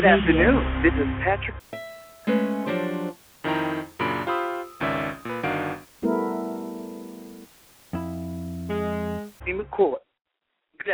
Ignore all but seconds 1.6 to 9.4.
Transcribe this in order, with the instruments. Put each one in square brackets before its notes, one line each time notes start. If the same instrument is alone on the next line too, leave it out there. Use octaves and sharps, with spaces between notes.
[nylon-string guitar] E5
G#3 A3 C#4 B4
F3 F#3 D4 G4 C5
[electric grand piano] F2 D#3 D#4 E4 G5 A#5
F#2 A#2 C#3 D4 B5 D7
F4 G4 C5 B5 D#6 E6
G#1 C#2 D#3 C#4 D5 E5
A#2 B4
G1 D#3 D4 F#4 F5 D7
[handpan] G3 A3 B3 E4 A#4
[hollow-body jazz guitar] F2 E4
[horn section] G#3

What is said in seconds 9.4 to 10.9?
D. McCoy. Good